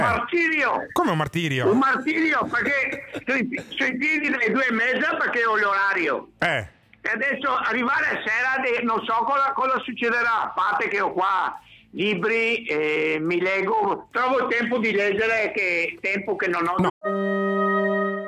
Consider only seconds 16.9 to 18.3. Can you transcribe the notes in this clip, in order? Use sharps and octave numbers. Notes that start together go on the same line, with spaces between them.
G3 D#5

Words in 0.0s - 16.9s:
Martirio! Come un martirio? Un martirio perché sui, piedi delle due e mezza perché ho l'orario. Eh. E adesso arrivare a sera de- non so cosa, cosa succederà, a parte che ho qua libri, eh, mi leggo, trovo il tempo di leggere che tempo che non ho No,